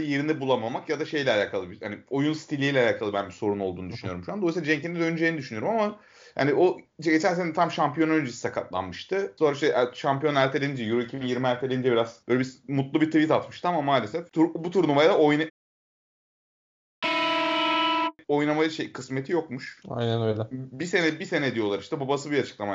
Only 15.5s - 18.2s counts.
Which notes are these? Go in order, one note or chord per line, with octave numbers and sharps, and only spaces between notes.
D#4 E4